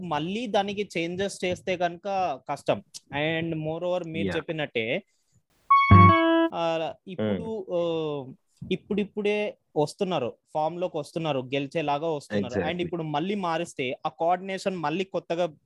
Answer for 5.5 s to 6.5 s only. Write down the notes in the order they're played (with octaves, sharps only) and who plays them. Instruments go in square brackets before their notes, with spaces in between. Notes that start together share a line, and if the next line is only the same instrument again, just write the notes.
[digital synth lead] C#6
[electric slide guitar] G2 F3
E4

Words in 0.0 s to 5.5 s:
మళ్ళీ దానికి చేంజెస్ చేస్తే కనుక కష్టం అండ్ మోర్ ఓవర్ మీరు. చెప్పినట్టే